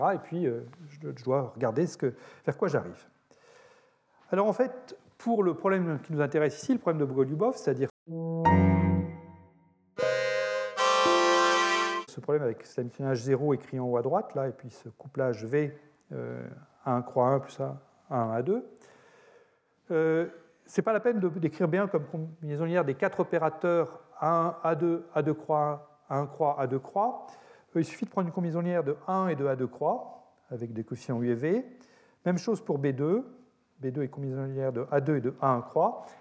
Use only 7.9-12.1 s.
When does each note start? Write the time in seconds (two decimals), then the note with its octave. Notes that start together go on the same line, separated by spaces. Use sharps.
8.09 E3
8.45 F#2 A#5
9.99 G#3 B4 C5 D#5
10.78 G3 A3 G4 C5 C6
11.06 F4 E5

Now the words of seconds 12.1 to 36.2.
ce problème avec cet hamiltonage 0 écrit en haut à droite, là, et puis ce couplage V, euh, 1 croix 1 plus 1, 1 à 2, euh, c'est pas la peine d'écrire B1 comme combinaison linéaire des quatre opérateurs A1, A2, A2 croix 1, 1 croix, A2 croix. Il suffit de prendre une combinaison linéaire de 1 et de A2 croix, avec des coefficients U et V. Même chose pour B2. B2 est combinaison linéaire de A2 et de A1 croix.